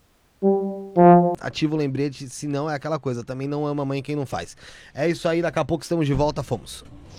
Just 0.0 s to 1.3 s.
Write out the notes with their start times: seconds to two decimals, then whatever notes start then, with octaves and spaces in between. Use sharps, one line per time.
0.43 G3
0.97 F3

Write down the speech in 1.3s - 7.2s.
ativa o lembrete, se não é aquela coisa, também não ama mãe quem não faz. É isso aí, daqui a pouco estamos de volta, fomos.